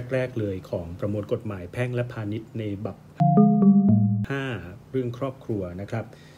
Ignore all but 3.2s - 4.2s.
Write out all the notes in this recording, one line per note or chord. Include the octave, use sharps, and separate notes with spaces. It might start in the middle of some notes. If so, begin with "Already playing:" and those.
Already playing: D3 F3 F5
G#3
G3
A2